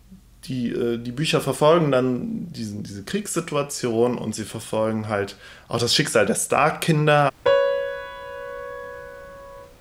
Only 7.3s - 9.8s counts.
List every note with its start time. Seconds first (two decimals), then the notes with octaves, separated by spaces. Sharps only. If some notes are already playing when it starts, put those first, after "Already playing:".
7.46 B4 C#5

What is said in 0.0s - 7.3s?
die, äh, die Bücher verfolgen dann diesen, diese Kriegssituation und sie verfolgen halt auch das Schicksal der Stark-Kinder.